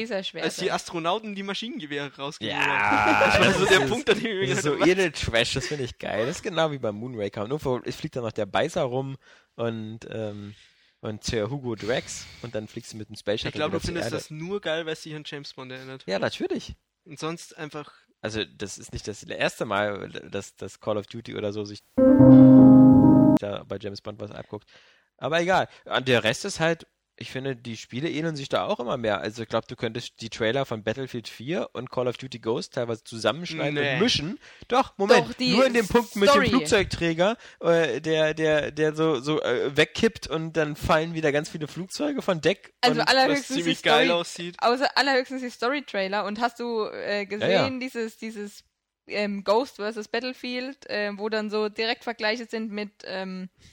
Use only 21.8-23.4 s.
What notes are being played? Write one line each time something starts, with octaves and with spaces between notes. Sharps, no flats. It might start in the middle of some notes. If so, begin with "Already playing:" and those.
C4
D4
C3 C4 D#4
D#3 G#3
C3 D4
D#4
D4